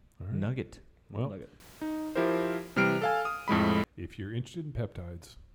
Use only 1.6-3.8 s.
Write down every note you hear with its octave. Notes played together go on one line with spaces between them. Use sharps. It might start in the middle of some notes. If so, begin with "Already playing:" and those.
D#4
F3 E4 G4 A#4 C5
C3 E3 G3 F6 C7 D7
A4 F5 G#5
D#6
F2 A2 G#3 B5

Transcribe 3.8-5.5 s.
if you're interested in peptides,